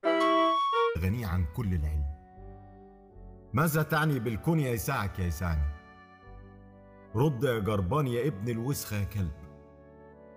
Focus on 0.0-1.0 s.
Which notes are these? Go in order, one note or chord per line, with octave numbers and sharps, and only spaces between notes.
G3 E4
C#6
A#4